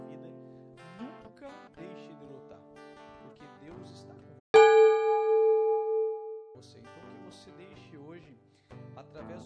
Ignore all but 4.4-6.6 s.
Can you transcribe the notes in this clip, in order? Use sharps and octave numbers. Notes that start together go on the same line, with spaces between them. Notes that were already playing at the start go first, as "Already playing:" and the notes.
A4 G#5